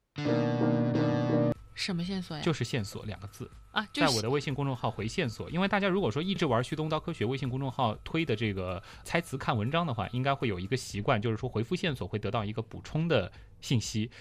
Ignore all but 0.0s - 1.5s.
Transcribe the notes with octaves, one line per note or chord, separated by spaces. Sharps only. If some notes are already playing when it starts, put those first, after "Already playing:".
D3
B2 D#3 A#3 D4
D#3 A#3 D4
B2 D#3 A#3 D4
D#3 A#3 D4